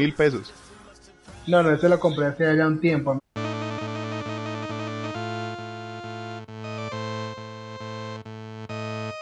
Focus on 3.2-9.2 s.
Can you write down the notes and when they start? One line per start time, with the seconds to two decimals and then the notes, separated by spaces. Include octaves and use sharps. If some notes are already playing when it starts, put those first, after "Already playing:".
3.36 A2 D4
3.44 D#4
3.54 D4
3.61 D#4
3.70 D4
3.78 A2 D#4
3.87 D4
3.95 D#4
4.04 D4
4.12 D#4
4.20 D4
4.25 A2 D#4
4.37 D4
4.46 D#4
4.55 D4
4.62 D#4
4.69 A2 D4
4.79 D#4
4.87 D4
5.04 D#4
5.14 A2 F4
5.58 A2
6.03 A2
6.48 A2
6.64 D#5
6.78 D5
6.92 A2 C5
7.37 A2
7.80 A2
8.25 A2
8.69 A2 D#5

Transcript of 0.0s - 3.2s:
mil pesos. No no ese lo compré hace ya un tiempo.